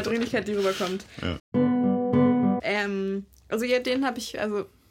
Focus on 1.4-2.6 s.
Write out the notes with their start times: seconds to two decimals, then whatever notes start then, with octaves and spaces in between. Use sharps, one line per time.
1.54 D3 B3
1.83 G3
2.13 D3 B3
2.43 G3